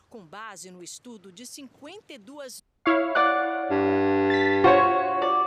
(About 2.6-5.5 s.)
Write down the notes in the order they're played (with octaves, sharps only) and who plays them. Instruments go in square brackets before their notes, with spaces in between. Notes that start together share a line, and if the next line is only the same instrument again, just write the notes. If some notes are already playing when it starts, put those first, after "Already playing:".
[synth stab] E4 C#5 F5
[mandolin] D5 F#5 F#6
[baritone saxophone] G2
[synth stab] A6 B6
[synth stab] F4 C5 C#5 [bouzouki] F#4
[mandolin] D5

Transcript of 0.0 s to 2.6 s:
com base no estudo de 52